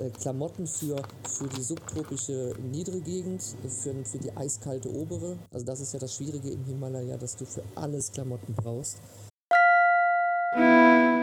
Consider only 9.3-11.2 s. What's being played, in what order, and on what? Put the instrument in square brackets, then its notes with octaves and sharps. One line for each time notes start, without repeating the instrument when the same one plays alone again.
[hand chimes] F5 F6 B6
[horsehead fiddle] B3 E4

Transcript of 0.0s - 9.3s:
Äh, Klamotten für, für die subtropische niedere Gegend, für, für die eiskalte obere. Also das ist ja das Schwierige im Himalaya, dass du für alles Klamotten brauchst.